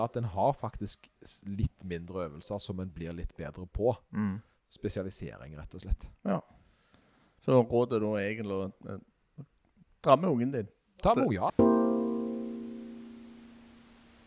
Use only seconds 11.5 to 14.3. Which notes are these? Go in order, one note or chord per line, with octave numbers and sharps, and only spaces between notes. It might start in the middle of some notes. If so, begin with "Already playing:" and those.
A#3 C4 E4 G4 A#4 C5